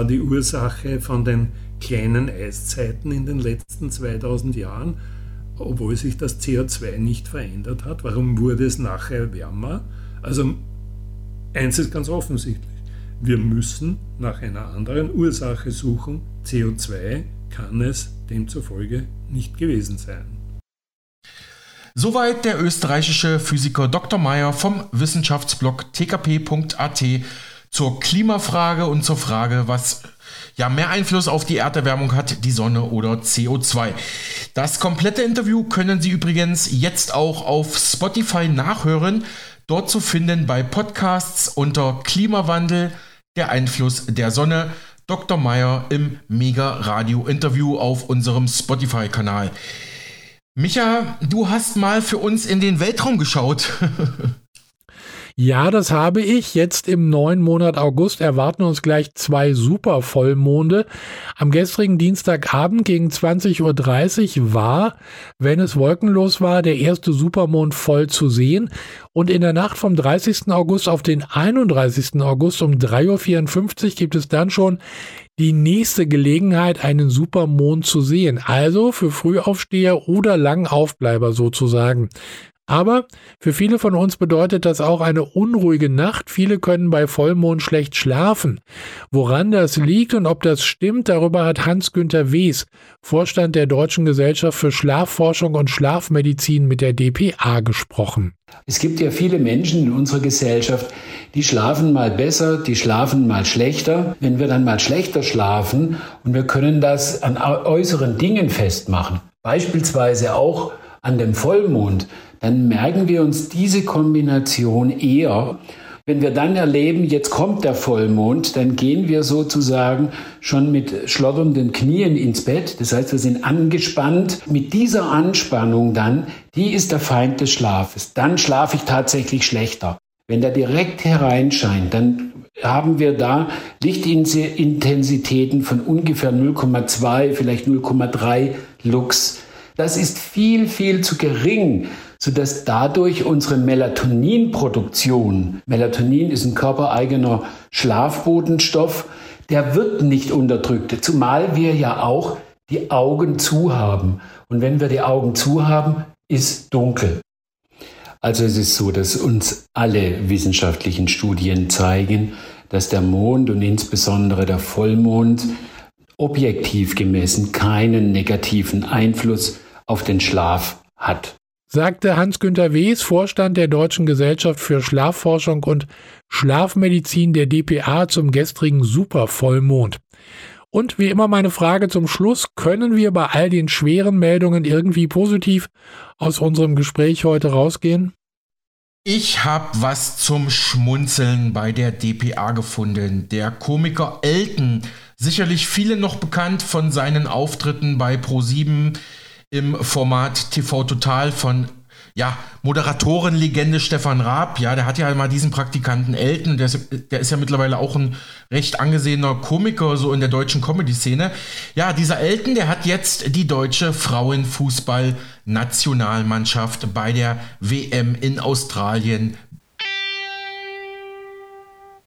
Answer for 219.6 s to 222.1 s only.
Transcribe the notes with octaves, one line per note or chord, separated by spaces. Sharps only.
A4
G4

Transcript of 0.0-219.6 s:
die Ursache von den kleinen Eiszeiten in den letzten 2000 Jahren, obwohl sich das CO2 nicht verändert hat? Warum wurde es nachher wärmer? Also eins ist ganz offensichtlich. Wir müssen nach einer anderen Ursache suchen. CO2 kann es demzufolge nicht gewesen sein. Soweit der österreichische Physiker Dr. Meyer vom Wissenschaftsblog tkp.at zur Klimafrage und zur Frage, was ja mehr Einfluss auf die Erderwärmung hat, die Sonne oder CO2. Das komplette Interview können Sie übrigens jetzt auch auf Spotify nachhören. Dort zu finden bei Podcasts unter Klimawandel, der Einfluss der Sonne Dr. Meyer im Mega-Radio-Interview auf unserem Spotify-Kanal. Micha, du hast mal für uns in den Weltraum geschaut. Ja, das habe ich. Jetzt im neuen Monat August erwarten uns gleich zwei super Vollmonde. Am gestrigen Dienstagabend gegen 20.30 Uhr war, wenn es wolkenlos war, der erste Supermond voll zu sehen. Und in der Nacht vom 30. August auf den 31. August um 3.54 Uhr gibt es dann schon die nächste Gelegenheit, einen Supermond zu sehen. Also für Frühaufsteher oder Langaufbleiber sozusagen. Aber für viele von uns bedeutet das auch eine unruhige Nacht. Viele können bei Vollmond schlecht schlafen. Woran das liegt und ob das stimmt, darüber hat Hans-Günther Wes, Vorstand der Deutschen Gesellschaft für Schlafforschung und Schlafmedizin mit der DPA gesprochen. Es gibt ja viele Menschen in unserer Gesellschaft, die schlafen mal besser, die schlafen mal schlechter. Wenn wir dann mal schlechter schlafen und wir können das an äußeren Dingen festmachen, beispielsweise auch an dem Vollmond, dann merken wir uns diese Kombination eher. Wenn wir dann erleben, jetzt kommt der Vollmond, dann gehen wir sozusagen schon mit schlotternden Knien ins Bett. Das heißt, wir sind angespannt. Mit dieser Anspannung dann, die ist der Feind des Schlafes. Dann schlafe ich tatsächlich schlechter. Wenn der direkt hereinscheint, dann haben wir da Lichtintensitäten von ungefähr 0,2, vielleicht 0,3 Lux. Das ist viel, viel zu gering, sodass dadurch unsere Melatoninproduktion, Melatonin ist ein körpereigener Schlafbotenstoff, der wird nicht unterdrückt, zumal wir ja auch die Augen zu haben. Und wenn wir die Augen zu haben, ist dunkel. Also es ist so, dass uns alle wissenschaftlichen Studien zeigen, dass der Mond und insbesondere der Vollmond objektiv gemessen keinen negativen Einfluss auf den Schlaf hat. Sagte Hans-Günter Wes, Vorstand der Deutschen Gesellschaft für Schlafforschung und Schlafmedizin der DPA zum gestrigen Supervollmond. Und wie immer meine Frage zum Schluss, können wir bei all den schweren Meldungen irgendwie positiv aus unserem Gespräch heute rausgehen? Ich habe was zum Schmunzeln bei der DPA gefunden. Der Komiker Elton, sicherlich viele noch bekannt von seinen Auftritten bei Pro7 im Format TV Total von ja, Moderatorenlegende Stefan Raab, ja, der hat ja mal diesen Praktikanten Elton, der ist, der ist ja mittlerweile auch ein recht angesehener Komiker so in der deutschen Comedy-Szene. Ja, dieser Elton, der hat jetzt die deutsche Frauenfußball-Nationalmannschaft bei der WM in Australien